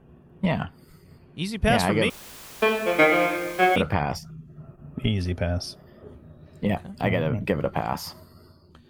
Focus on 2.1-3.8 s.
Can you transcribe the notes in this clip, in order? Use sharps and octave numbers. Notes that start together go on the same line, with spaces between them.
A3
F3
D#3
F3
F#3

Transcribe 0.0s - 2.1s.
Yeah, easy pass yeah, for I give me.